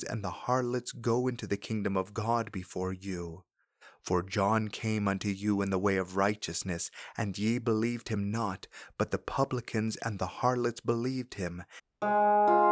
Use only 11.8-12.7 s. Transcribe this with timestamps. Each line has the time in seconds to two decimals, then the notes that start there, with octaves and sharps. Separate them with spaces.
12.02 G#3
12.47 F4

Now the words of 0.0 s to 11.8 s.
and the harlots go into the kingdom of God before you. For John came unto you in the way of righteousness, and ye believed him not, but the publicans and the harlots believed him,